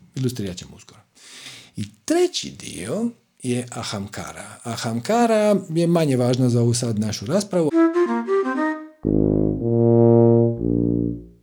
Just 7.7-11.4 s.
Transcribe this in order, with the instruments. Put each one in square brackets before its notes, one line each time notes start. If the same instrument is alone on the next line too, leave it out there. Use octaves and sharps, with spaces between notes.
[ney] E4
F4
A#3
G4
C4
D#4
[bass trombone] G#1
A#2
A#1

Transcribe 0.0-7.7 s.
Ilustrirat ćemo uskoro. I treći dio je ahamkara. Ahamkara je manje važno za ovu sad našu raspravu.